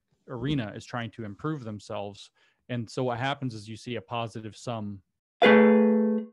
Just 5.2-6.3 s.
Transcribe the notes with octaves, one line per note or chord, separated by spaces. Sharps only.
A3 G#4 B4 F5